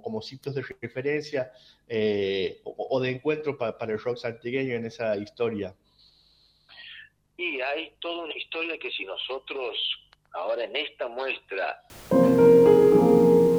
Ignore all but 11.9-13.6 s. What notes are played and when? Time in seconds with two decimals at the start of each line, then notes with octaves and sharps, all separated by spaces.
12.11 C3 F3 A#3 C5
12.38 A#4
12.66 G#4
12.92 C3 F3 A#3 G#4